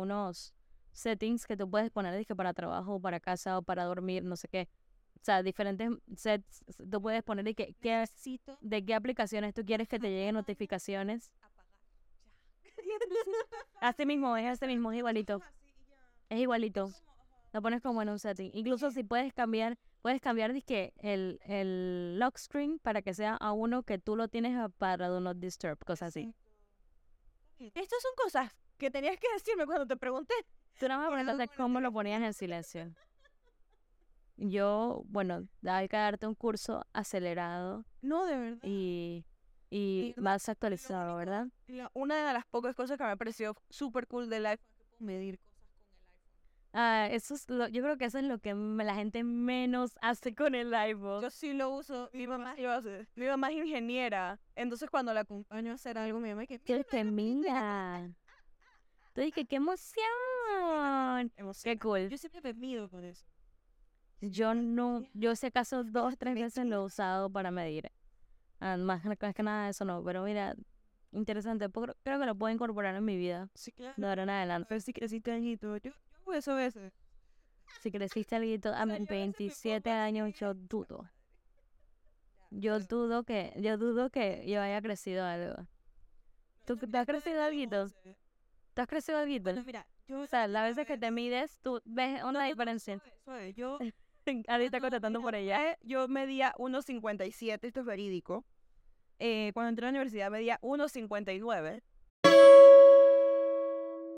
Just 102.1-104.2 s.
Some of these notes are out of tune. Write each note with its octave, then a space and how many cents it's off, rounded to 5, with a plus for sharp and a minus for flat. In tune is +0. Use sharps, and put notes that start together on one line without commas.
E4 +0 C#5 +0